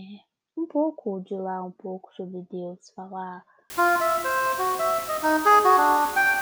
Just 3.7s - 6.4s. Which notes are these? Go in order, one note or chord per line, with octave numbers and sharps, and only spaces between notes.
F4
E5
C5
F#4
E5
D#5
D#4
G#4
F#4
D4
G5